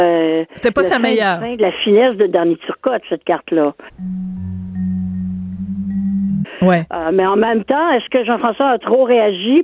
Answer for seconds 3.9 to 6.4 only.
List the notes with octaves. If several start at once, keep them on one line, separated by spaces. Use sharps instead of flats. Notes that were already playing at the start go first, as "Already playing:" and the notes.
F#3
F#2
F#3
F#3
G3
G3
D#3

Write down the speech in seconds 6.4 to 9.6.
Ouais. Euh, mais en même temps, est-ce que Jean-François a trop réagi?